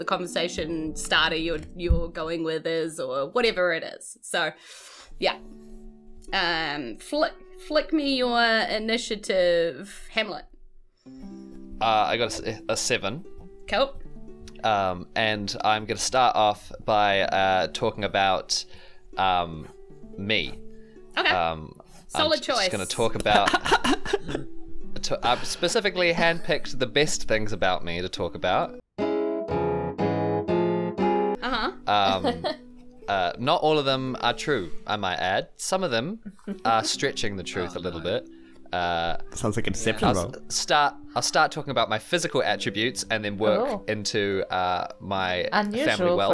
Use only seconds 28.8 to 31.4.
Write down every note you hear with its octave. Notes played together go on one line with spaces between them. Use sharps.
G#3 C#4 E4
E2 C#3 F3
G#2 E3 G#3 C#4
A2 F3 G#3
G3 C4 F4 G#4